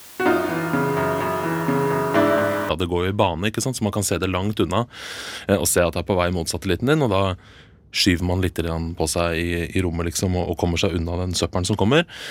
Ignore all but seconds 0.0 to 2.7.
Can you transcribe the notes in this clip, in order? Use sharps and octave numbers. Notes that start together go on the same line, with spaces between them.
F#4
F#2 D#4 F4
E3
C#3
F#2
F#2
E3
C#3
F#2
G#2 D4 E4
G#2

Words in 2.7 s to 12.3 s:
da, Det går jo i bane, ikke sant, så man kan se det langt unna eh, og se at det er på vei mot satellitten din. og da skyver man litt på seg i, i rommet liksom, og, og kommer seg unna den søppelen som kommer.